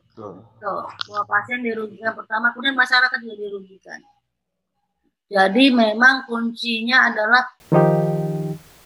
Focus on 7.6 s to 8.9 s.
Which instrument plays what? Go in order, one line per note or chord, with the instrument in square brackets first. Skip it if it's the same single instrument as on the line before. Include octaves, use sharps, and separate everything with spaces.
[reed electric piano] D#3 F3 D#4 G4